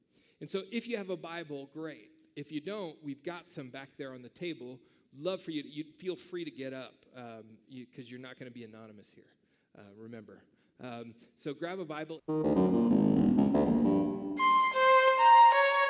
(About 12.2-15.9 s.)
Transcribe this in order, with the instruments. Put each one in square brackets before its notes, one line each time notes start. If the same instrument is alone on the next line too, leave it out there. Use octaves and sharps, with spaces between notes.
[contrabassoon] D#3
D2
F#2
A#2
G#1
E1
C#2
D2
A#1
G2
[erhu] C6
C5
A#5
C#5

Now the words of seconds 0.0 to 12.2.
And so if you have a Bible, great. If you don't, we've got some back there on the table. Love for you to you feel free to get up because um, you, you're not going to be anonymous here. Uh, remember. Um, so grab a Bible.